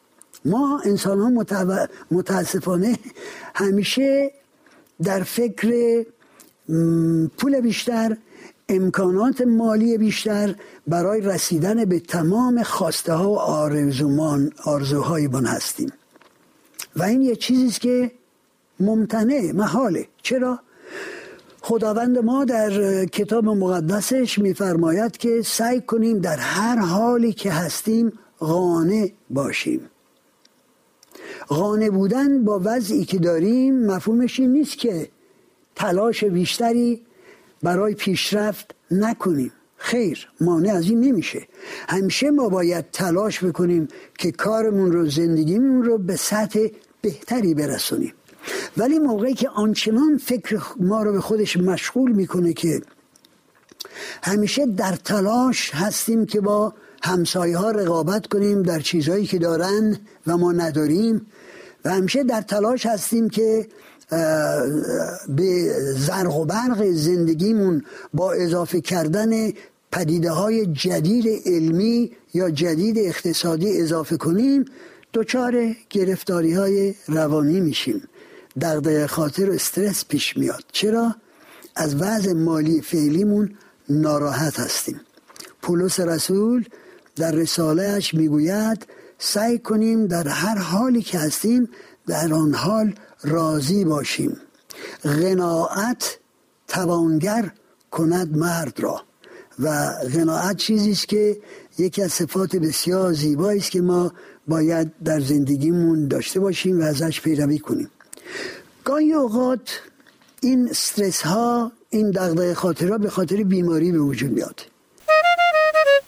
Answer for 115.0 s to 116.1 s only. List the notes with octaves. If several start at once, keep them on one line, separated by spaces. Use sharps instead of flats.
D#5
F5
F5
D#5
D#5
C#5